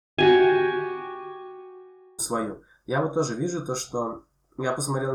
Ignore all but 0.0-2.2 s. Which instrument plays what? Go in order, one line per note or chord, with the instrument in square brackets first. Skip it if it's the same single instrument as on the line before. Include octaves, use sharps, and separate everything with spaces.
[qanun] F#4 G4 G#5